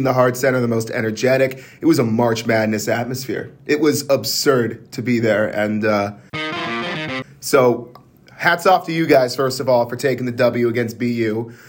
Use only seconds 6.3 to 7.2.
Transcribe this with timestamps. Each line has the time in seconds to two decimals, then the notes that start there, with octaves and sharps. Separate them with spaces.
6.34 D#3
6.52 E3 F4
6.66 A#2
6.82 F3 G3
6.94 D#3
7.08 C3